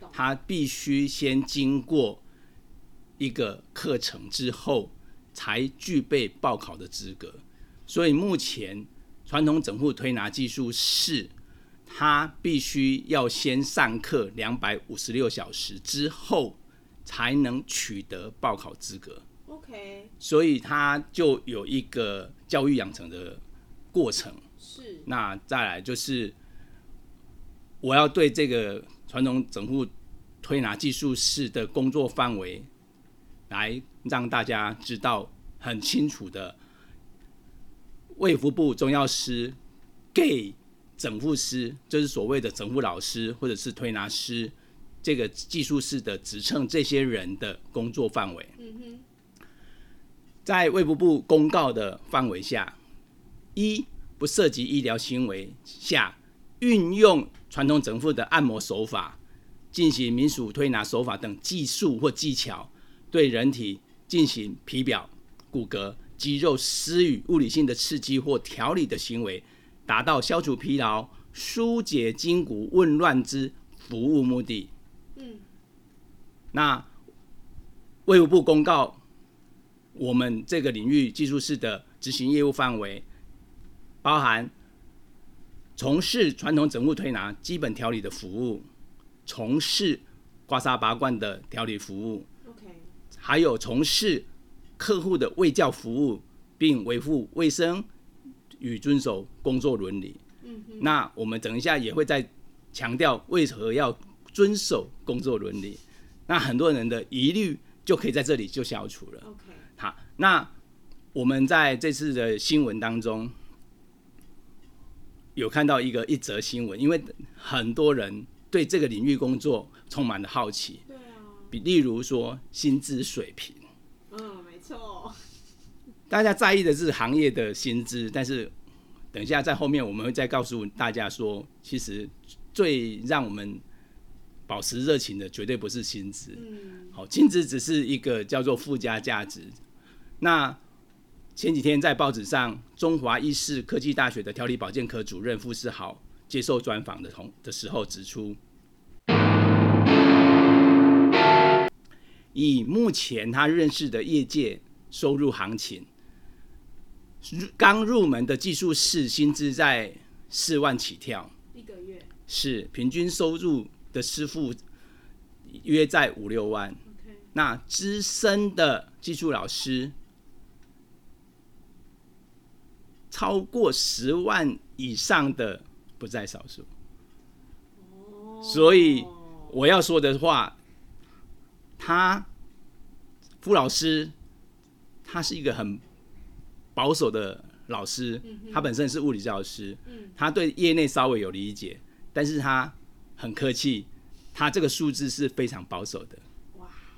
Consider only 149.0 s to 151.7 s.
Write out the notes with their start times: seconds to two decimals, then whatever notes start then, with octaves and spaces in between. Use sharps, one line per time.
149.09 G#2 E3 G#3 A#3
149.86 C#4 E4 F4 A4 D#5
151.13 F#4 A#4 E5 F5 A5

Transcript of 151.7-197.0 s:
以目前他认识的业界收入行情，刚入门的技术室薪资在四万起跳，一个月是平均收入的师傅约在五六万。那资深的技术老师超过十万以上的不在少数。所以我要说的话，他傅老师他是一个很保守的老师，他本身是物理教师，他对业内稍微有理解，但是他很客气，他这个数字是非常保守的。哇，